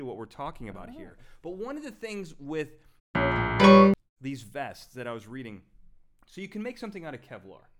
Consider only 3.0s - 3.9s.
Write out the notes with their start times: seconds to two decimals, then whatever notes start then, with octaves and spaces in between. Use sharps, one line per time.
3.15 A#1 C#4
3.32 D#2 A2
3.60 G3 E4 G4 B4 C#5 C#6